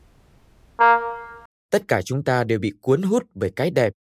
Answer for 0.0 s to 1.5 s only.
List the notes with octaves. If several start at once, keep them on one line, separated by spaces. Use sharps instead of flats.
A#3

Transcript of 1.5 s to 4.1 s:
Tất cả chúng ta đều bị cuốn hút bởi cái đẹp,